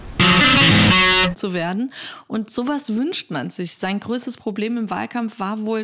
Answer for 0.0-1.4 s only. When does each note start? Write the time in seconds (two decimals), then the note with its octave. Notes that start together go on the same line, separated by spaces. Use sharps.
0.20 F3 F#3
0.41 C4 D4
0.57 E3 C#4
0.71 E2 G#2
0.91 F#3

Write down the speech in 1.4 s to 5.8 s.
zu werden. Und sowas wünscht man sich. Sein größtes Problem im Wahlkampf war wohl,